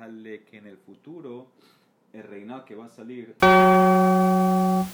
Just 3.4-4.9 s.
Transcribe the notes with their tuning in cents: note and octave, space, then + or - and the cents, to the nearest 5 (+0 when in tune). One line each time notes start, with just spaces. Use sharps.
F#3 +0 G5 -45 D6 -45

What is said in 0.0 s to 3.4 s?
Hale, que en el futuro el reinado que va a salir